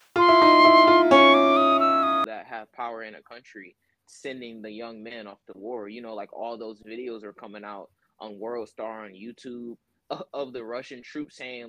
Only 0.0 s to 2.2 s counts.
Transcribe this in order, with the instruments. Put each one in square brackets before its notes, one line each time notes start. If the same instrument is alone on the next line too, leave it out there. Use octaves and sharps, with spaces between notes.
[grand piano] F4 [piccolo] C6
[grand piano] E4
D#4
E4
F4
[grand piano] C#4 [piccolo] C#6
[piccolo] D6
D#6
E6
D#6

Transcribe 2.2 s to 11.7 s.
that have power in a country sending the young men off to war. You know, like all those videos are coming out on World Star on YouTube of- the Russian troops saying